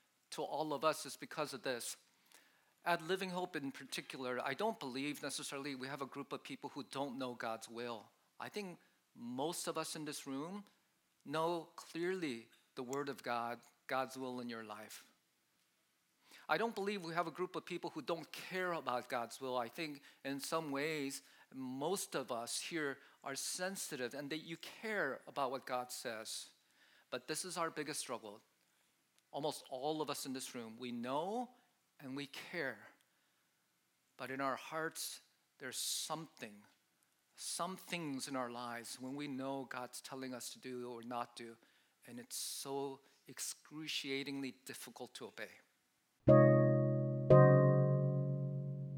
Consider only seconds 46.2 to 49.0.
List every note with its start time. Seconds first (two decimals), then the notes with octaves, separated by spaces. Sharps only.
46.27 C3 G#3 D#4 F4 C#5 D#5
47.30 C#3 F#3 F#4 C5 D#5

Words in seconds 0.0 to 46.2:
to all of us is because of this. At Living Hope in particular, I don't believe necessarily we have a group of people who don't know God's will. I think most of us in this room know clearly the Word of God, God's will in your life. I don't believe we have a group of people who don't care about God's will. I think in some ways, most of us here are sensitive and that you care about what God says. But this is our biggest struggle. Almost all of us in this room, we know and we care. But in our hearts, there's something, some things in our lives when we know God's telling us to do or not do, and it's so excruciatingly difficult to obey.